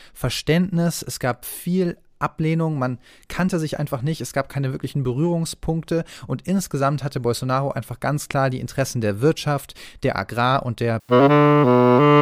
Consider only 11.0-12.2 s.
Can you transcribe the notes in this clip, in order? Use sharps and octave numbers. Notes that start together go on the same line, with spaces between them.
B2
C#3
D3
B2
D3